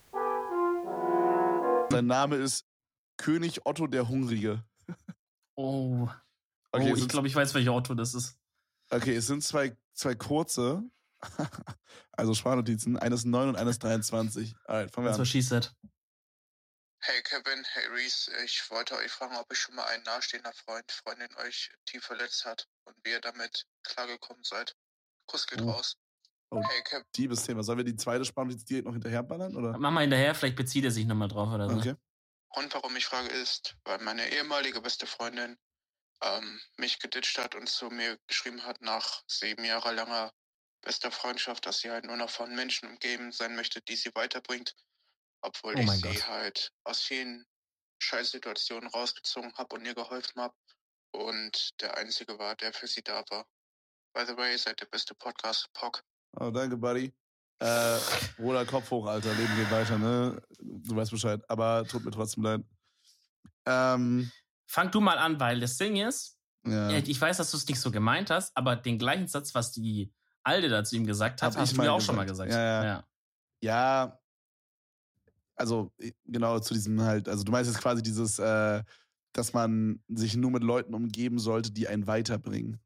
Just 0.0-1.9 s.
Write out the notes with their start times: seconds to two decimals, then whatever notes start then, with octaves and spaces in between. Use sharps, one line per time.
0.14 B3 G4 A4 B4 G#5
0.50 F4
0.85 E3 F#3 G#3 B3 F4
1.60 A#3 C#4 D#4 F4 B4 F#5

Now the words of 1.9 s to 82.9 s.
sein Name ist König Otto der Hungrige. oh. Okay, oh, ich glaube, ich weiß, welcher Otto das ist. Okay, es sind zwei, zwei kurze. also Sprachnotizen. Eines 9 und eines 23. Alright, fangen wir an. Das war she said. Hey Kevin, hey Reese, ich wollte euch fragen, ob ich schon mal einen nahestehender Freund, Freundin euch tief verletzt hat und wie ihr damit klargekommen seid. Kuss geht oh. raus. Oh, hey Kevin. Diebes Thema. Sollen wir die zweite Sprachnotiz direkt noch hinterherballern? Oder? Mach mal hinterher, vielleicht bezieht er sich nochmal drauf oder so. Okay. Und warum ich frage ist, weil meine ehemalige beste Freundin ähm, mich geditscht hat und zu mir geschrieben hat nach sieben Jahre langer bester Freundschaft, dass sie halt nur noch von Menschen umgeben sein möchte, die sie weiterbringt, obwohl oh ich sie Gott. halt aus vielen Scheißsituationen rausgezogen habe und ihr geholfen habe und der einzige war, der für sie da war. By the way, ihr seid der beste Podcast, Pock. Oh, danke, Buddy. Äh, Bruder, Kopf hoch, Alter. Leben geht weiter, ne? Du weißt Bescheid. Aber tut mir trotzdem leid. Ähm, Fang du mal an, weil das Ding ist, ja. Ich weiß, dass du es nicht so gemeint hast, aber den gleichen Satz, was die Alde dazu ihm gesagt hat, hast du mir auch gesagt. schon mal gesagt. Ja, ja. ja. ja also genau zu diesem halt, also du meinst jetzt quasi dieses, äh, dass man sich nur mit Leuten umgeben sollte, die einen weiterbringen.